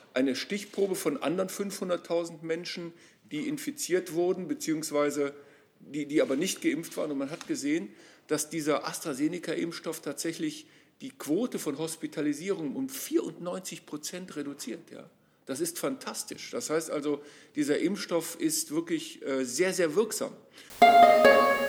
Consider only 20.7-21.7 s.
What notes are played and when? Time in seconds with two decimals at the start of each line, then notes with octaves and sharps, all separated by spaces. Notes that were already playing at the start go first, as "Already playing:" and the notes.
20.82 F5
21.03 D#5
21.24 C#5